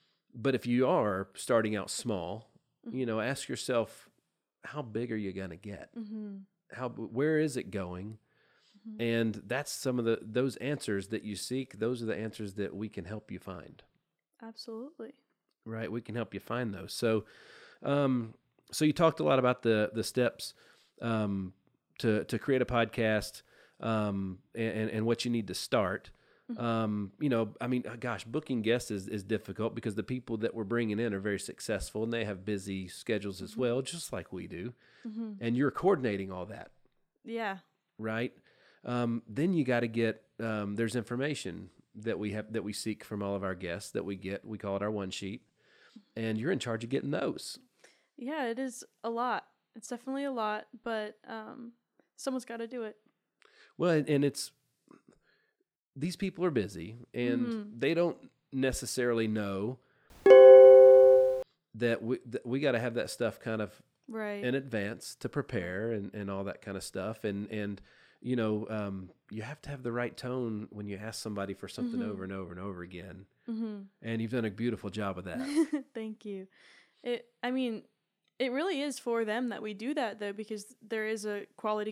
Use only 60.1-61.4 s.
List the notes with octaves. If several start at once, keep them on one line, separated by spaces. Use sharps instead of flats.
G4 C5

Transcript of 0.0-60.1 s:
but if you are starting out small you know ask yourself how big are you going to get how where is it going? And that's some of the those answers that you seek those are the answers that we can help you find. Absolutely. right? We can help you find those. So um so you talked a lot about the the steps um to to create a podcast um and and what you need to start um you know i mean gosh booking guests is, is difficult because the people that we're bringing in are very successful and they have busy schedules as well just like we do and you're coordinating all that Yeah. right? Um, then you got to get um, there's information that we have that we seek from all of our guests that we get. We call it our one sheet, and you're in charge of getting those. Yeah, it is a lot. It's definitely a lot, but um, someone's got to do it. Well, and- and it's these people are busy and they don't necessarily know